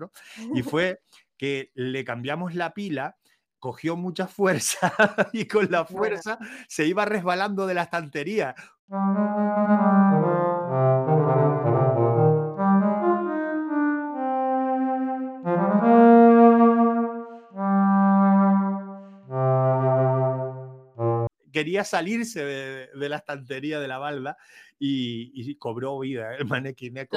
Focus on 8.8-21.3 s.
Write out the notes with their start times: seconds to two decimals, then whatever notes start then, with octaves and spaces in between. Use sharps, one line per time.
8.91 G3
9.13 G#3
9.34 G#3
9.56 G#3
9.67 G#3
9.77 G3
10.11 D#3
10.20 F3
10.63 C3
11.07 D#3
11.16 D3
11.25 C3
11.35 D3
11.50 D3
11.64 A#2
11.71 C3
11.93 A#2
12.14 D#3
12.57 G3
12.79 G#3
13.00 F4
13.22 D#4
13.65 D4
14.08 C4
15.45 F3
15.57 G3
15.68 G#3
15.81 A#3
17.53 G3
19.26 C3
20.97 A#2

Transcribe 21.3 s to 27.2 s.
Quería salirse de, la estantería de la balda y, cobró vida el manequineco.